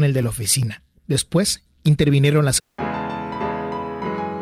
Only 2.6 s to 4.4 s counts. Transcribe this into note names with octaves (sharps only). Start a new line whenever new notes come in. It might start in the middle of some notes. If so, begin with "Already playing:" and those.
E2 C#3 E3 G#3 G#5
A5
A5
B5
E2 C#3 E3 G#3 A5
B5
F#2 E3 G#3 B5
G#5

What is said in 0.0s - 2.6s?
el de la oficina. Después, intervinieron las